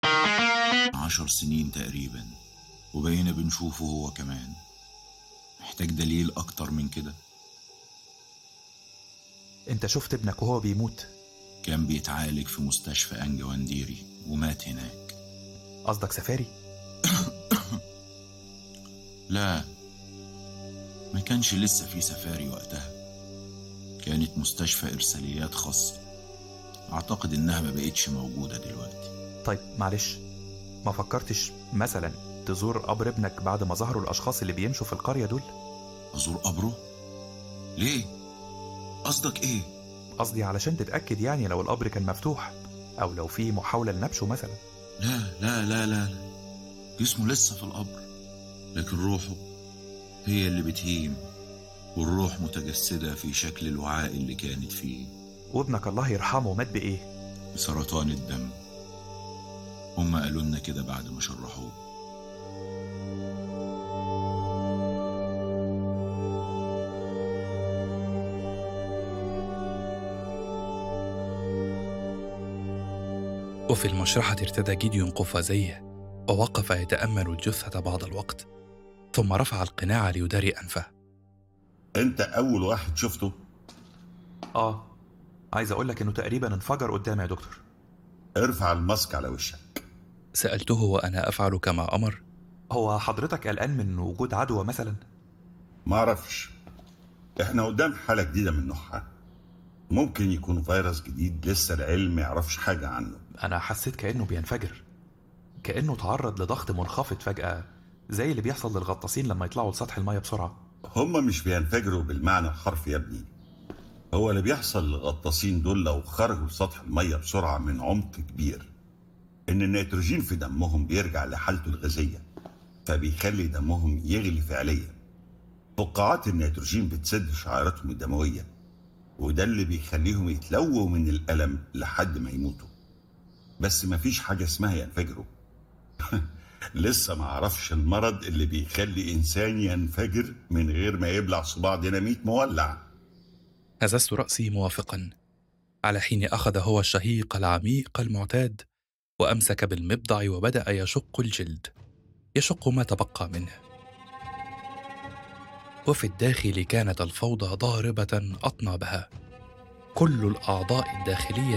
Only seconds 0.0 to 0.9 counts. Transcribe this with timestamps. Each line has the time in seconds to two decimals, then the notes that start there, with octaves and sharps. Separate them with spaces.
0.04 D#3
0.24 G#3
0.39 A#3
0.72 B3